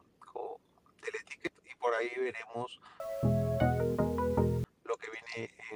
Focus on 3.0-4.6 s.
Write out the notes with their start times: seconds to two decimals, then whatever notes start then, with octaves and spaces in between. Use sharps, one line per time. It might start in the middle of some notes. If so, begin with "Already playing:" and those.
Already playing: C#5 E5
3.23 E2 B2 G#3
3.60 E2 B2 G#3 D#5 F#5
3.80 A#4
3.98 E2 B2 G#3 A#4
4.18 B4
4.37 E2 B2 G#3 A#4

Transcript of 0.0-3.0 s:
con Teleticket y por ahí veremos